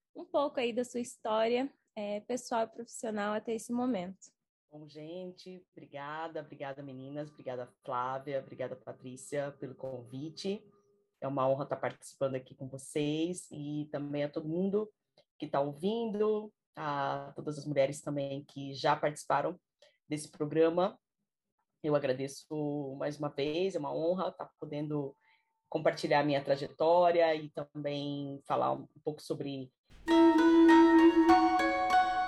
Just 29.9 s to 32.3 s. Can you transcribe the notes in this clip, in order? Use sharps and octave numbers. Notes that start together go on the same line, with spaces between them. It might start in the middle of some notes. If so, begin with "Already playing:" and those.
E4 E5 A#5
D#4
E4 B4
E5 A#5
C#5
F#5 C#6
C#5
F#5 C#6